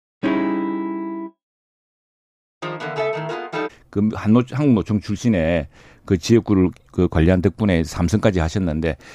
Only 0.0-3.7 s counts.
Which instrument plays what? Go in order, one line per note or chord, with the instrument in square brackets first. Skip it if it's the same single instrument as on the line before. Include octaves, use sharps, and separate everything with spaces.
[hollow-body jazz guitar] G3 C#4 D#4 E4 G#4
[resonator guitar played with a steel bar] D#3 F3 G#3 D4
D3 E3 A#3 B3
C#3 B3 A4 D#5 E5
A2 D#3 A3
G#3 A#3 B3 F4 F#4 A#4
F3 G3 A3 D4 D#4 A4